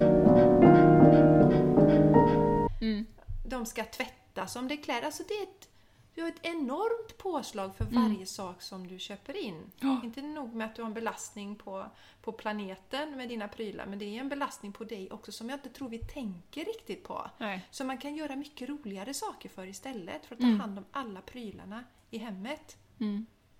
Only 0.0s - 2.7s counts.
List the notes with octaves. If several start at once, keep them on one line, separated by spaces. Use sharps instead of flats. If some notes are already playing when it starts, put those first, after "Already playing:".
Already playing: D#3 F#3 A#3 D4 D5
A#2 F#3 B3 D4
D#3 F#3 A#3 F4 F5
D#3 A#3 D4
D3 F#3 B3
D#3 G#3 D4
A#2 G#3 D4 A#4 A#5